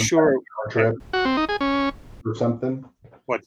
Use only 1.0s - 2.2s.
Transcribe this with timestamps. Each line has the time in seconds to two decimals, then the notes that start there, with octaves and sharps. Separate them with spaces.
1.13 F#4
1.25 C4
1.37 D#4
1.49 G#4
1.61 C#4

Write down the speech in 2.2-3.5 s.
or something. What's